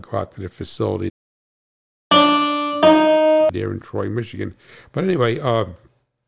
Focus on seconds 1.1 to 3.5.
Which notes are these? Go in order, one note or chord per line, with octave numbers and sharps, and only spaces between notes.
D4
D#4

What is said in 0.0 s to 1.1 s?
go out to the facility